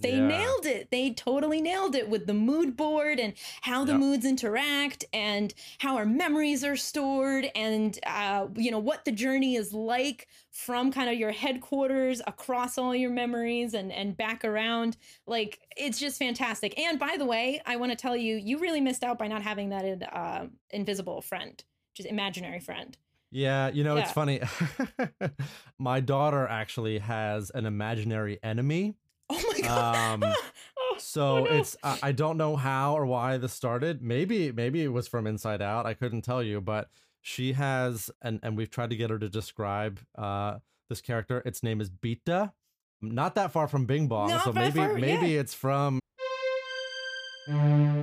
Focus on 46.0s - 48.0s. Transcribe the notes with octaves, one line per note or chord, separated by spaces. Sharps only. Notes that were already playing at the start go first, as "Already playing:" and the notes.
C5
G6
D3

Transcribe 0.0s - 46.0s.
they Yeah. nailed it. They totally nailed it with the mood board and how the moods interact and how our memories are stored and, uh, you know, what the journey is like from kind of your headquarters across all your memories and, and back around. Like, it's just fantastic. And by the way, I want to tell you, you really missed out by not having that uh, invisible friend, just imaginary friend. Yeah, you know, it's funny. My daughter actually has an imaginary enemy. Oh my God. Um, Oh, so oh no. it's I, I don't know how or why this started. Maybe maybe it was from Inside Out. I couldn't tell you, but she has and and we've tried to get her to describe uh this character. Its name is Beta. Not that far from Bing Bong, Not so maybe far, maybe yeah. it's from